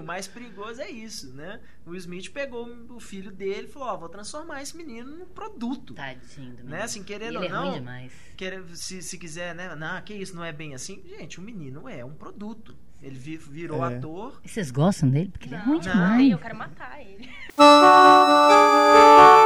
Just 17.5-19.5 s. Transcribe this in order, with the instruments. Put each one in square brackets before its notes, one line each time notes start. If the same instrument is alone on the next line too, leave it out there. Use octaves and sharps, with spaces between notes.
[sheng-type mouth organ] D4 E6
F#4
D4
D4
G#4 D6
D4
A4
F#4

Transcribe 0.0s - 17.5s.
O mais perigoso é isso, né? O Smith pegou o filho dele e falou: Ó, oh, vou transformar esse menino num produto. Tadinho, né? Assim, querendo Ele ou não. É demais. Querer, se, se quiser, né? Não, que isso não é bem assim. Gente, o menino é um produto. Ele virou é. ator. E vocês gostam dele? Porque não, ele é muito não, eu quero matar ele.